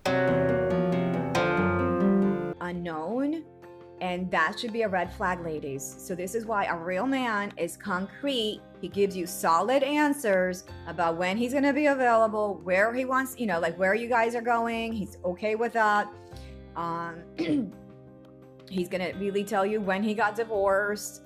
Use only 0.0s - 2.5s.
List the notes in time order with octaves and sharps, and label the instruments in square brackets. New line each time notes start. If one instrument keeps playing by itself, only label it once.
[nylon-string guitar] C3 [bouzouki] F#3
[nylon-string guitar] E2
A#3
F3
C3
E2
[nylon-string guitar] D3 [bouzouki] F3
[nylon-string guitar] F#2
C4
G3
D3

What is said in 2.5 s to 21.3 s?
unknown and that should be a red flag, ladies. So, this is why a real man is concrete. He gives you solid answers about when he's going to be available, where he wants, you know, like where you guys are going. He's okay with that. Um, he's going to really tell you when he got divorced.